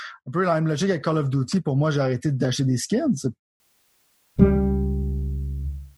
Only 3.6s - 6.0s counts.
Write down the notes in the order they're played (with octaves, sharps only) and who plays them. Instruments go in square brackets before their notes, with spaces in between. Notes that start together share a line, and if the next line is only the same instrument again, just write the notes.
[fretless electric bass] C#2 G3